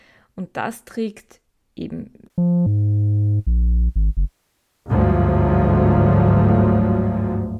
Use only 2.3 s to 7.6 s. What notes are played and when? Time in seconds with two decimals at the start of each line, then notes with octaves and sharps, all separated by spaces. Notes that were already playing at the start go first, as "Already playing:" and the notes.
2.38 F3
2.66 G#2
3.47 A#1
3.96 G#1
4.17 F#1
4.88 G1 D2 G#2 F3 F#3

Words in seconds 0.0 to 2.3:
Und das trägt eben